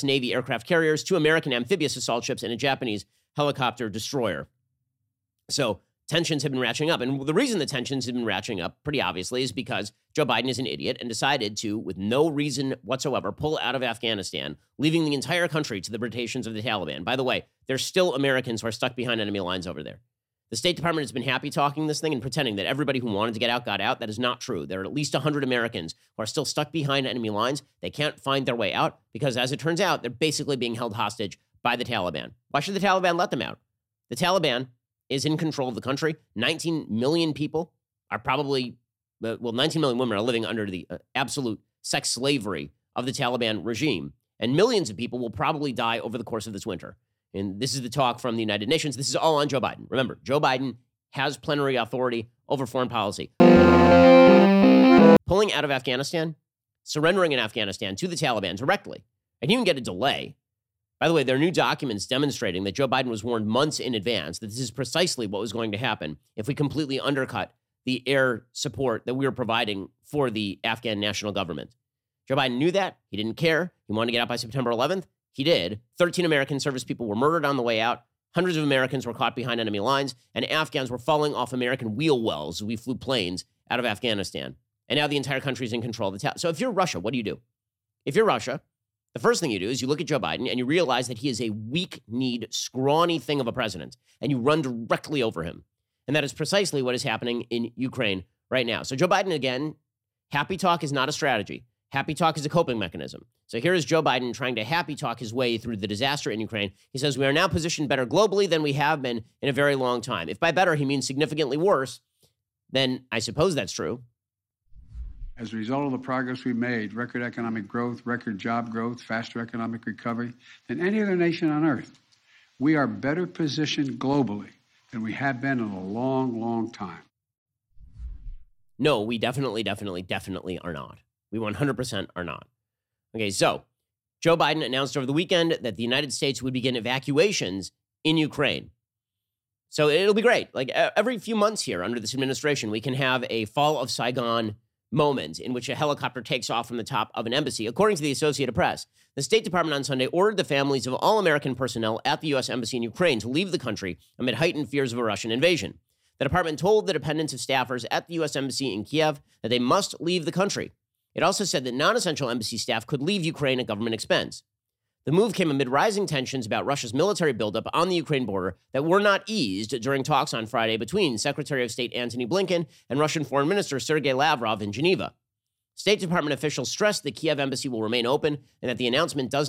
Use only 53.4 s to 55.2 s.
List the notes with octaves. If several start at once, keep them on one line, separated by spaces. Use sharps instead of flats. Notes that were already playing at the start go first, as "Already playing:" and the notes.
Already playing: F3 G3 B3
F2
C4
G3
C4
F3
E3 G#3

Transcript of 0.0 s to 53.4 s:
Navy aircraft carriers, two American amphibious assault ships, and a Japanese helicopter destroyer. So tensions have been ratcheting up. And the reason the tensions have been ratcheting up, pretty obviously, is because Joe Biden is an idiot and decided to, with no reason whatsoever, pull out of Afghanistan, leaving the entire country to the predations of the Taliban. By the way, there's still Americans who are stuck behind enemy lines over there. The State Department has been happy talking this thing and pretending that everybody who wanted to get out got out. That is not true. There are at least 100 Americans who are still stuck behind enemy lines. They can't find their way out because, as it turns out, they're basically being held hostage by the Taliban. Why should the Taliban let them out? The Taliban is in control of the country. 19 million people are probably, uh, well, 19 million women are living under the uh, absolute sex slavery of the Taliban regime. And millions of people will probably die over the course of this winter. And this is the talk from the United Nations. This is all on Joe Biden. Remember, Joe Biden has plenary authority over foreign policy.